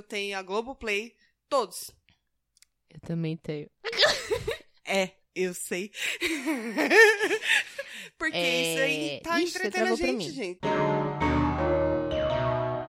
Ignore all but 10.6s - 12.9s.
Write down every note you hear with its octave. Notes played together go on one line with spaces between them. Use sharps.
D3 F#3 G#3 D#4
D#2 B2 D3 F#3 C#7
A#2 D#4 F4 C#5
C#2 D#5 F#7
B2 D#4 E5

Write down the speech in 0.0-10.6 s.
tenho a Globoplay. Todos. Eu também tenho. É, eu sei. Porque É, isso aí tá ixi, entretendo a travou gente, gente.